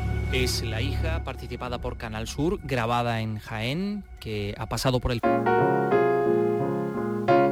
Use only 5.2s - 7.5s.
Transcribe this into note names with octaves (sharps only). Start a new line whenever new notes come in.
A#2 G#3 C#4 F4
F#4 A#4
C#3 F3 G#3
C3 F#3 F4 G#4
A#2 F3 G#3
C#3 F3 G#3
A#2 G#3
C#3 G#3 C#4 F4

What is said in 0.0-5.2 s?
Es la hija participada por Canal Sur, grabada en Jaén, que ha pasado por el